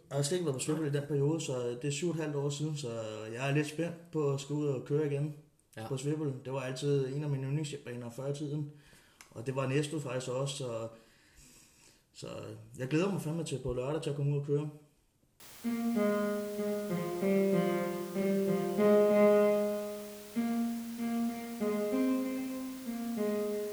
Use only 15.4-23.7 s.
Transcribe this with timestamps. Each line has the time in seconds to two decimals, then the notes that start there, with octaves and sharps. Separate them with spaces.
15.64 A#3
15.95 G#3
16.59 G#3
16.90 F3
17.22 G3
17.52 F3
18.15 G3
18.47 F3
18.78 G#3
19.10 G#3
20.36 A#3
20.98 A#3
21.29 A#3
21.61 G#3
21.92 C4
22.24 C4
22.86 A#3
23.17 G#3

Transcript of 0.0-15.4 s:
Jeg har slet ikke været på svimmel i den periode, så det er syv og et halvt år siden, så jeg er lidt spændt på at skulle ud og køre igen Ja. på Svibbel. Det var altid en af mine yndlingsbaner før i tiden, og det var Næstved faktisk også, så, så jeg glæder mig fandme til på lørdag til at komme ud og køre.